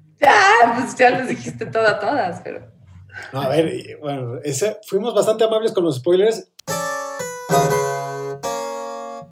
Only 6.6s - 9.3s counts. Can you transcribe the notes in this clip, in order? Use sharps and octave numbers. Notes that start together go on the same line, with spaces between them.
C#4 A4 D5
B4
D#2 C#3 B4 F5 D#6
C#3 B4 C6
A#3 C#4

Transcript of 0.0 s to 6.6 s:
Ya, pues ya les dijiste todo a todas, pero... No, a ver, bueno, ese, fuimos bastante amables con los spoilers.